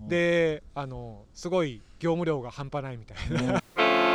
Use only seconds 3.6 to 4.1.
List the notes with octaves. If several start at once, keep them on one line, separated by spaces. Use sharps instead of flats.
D3 F3 A3 C#4 F4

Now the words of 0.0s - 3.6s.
うんであのすごい業務量が半端ないみたいうんな。